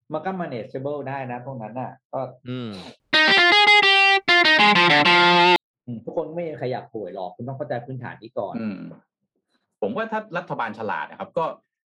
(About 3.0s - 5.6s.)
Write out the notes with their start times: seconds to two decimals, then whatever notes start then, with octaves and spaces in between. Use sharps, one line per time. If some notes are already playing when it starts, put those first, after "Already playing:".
3.14 D#4
3.28 G4
3.38 F4
3.52 G#4
3.67 G#4
3.83 G4
4.29 F4
4.45 D#4
4.60 G#3
4.75 F3
4.90 D3
5.05 F3